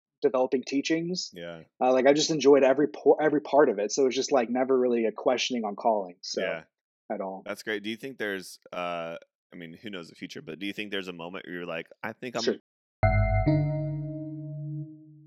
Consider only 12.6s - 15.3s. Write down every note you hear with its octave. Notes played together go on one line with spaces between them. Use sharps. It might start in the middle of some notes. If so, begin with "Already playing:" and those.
G1 G#2 E5 F#5 C7
D3 D#4